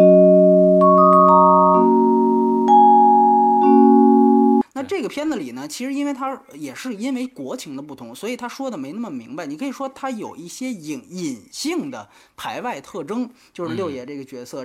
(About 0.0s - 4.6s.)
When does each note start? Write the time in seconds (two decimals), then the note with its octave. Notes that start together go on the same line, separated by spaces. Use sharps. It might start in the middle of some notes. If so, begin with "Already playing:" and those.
Already playing: F#3 C#4 F#4 D#5
0.81 C#6
0.98 D#6
1.13 C#6
1.28 A#5
1.74 A#3 C#4 F#4
2.68 G#5
3.62 A#3 C#4 F#4